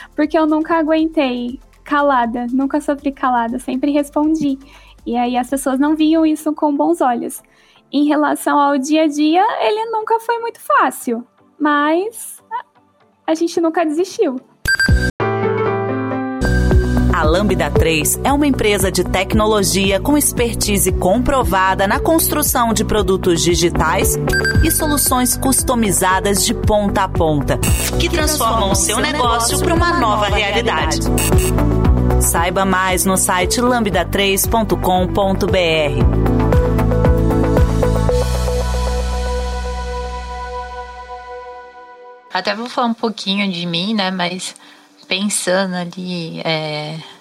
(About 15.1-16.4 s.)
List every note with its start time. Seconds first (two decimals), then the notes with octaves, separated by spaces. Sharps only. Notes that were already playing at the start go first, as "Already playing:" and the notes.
15.20 A2 G4
15.43 G3 A4
15.58 A4
15.66 A2 G4
15.89 C4
16.11 C4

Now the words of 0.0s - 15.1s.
porque eu nunca aguentei calada, nunca sofri calada, sempre respondi. E aí as pessoas não viam isso com bons olhos. Em relação ao dia a dia, ele nunca foi muito fácil, mas a gente nunca desistiu.